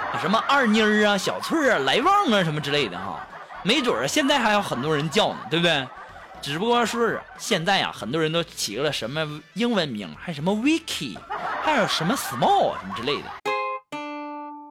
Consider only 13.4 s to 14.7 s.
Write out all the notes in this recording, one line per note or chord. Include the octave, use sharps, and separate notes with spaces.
G#4 C5
D4